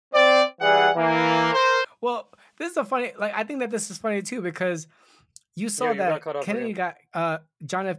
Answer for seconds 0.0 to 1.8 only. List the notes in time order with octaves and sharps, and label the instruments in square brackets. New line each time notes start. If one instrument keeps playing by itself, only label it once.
[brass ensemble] C4 D5
E3 G3 G#4 D5 F#5
E3 A#3
A#4 C5